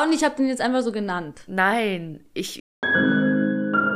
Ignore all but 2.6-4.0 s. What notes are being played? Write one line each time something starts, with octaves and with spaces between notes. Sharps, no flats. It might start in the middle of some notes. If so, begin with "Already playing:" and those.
G#6
D#3 G#3 C4 F#6
F6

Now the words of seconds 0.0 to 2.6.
auch nicht, ich habe den jetzt einfach so genannt. Nein, ich,